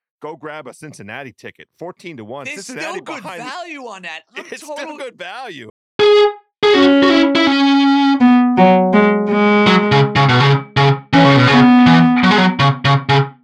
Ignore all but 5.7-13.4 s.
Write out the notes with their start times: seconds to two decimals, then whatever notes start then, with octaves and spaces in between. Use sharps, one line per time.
6.00 G#4
6.63 G#4
6.73 C#4 F#4
7.03 F#4
7.10 E4
7.35 E4
7.47 C#4
8.20 B3
8.57 F#3
8.93 G#3
9.30 G#3
9.67 F#3
9.92 C#3
10.16 C#3
10.29 B2
10.40 C#3
10.77 C#3
11.13 E3 C#4
11.25 C#3
11.37 B2
11.47 C#3 B3
11.87 E3
12.24 F#3
12.31 G#3
12.38 F#3
12.60 C#3
12.85 C#3
13.09 C#3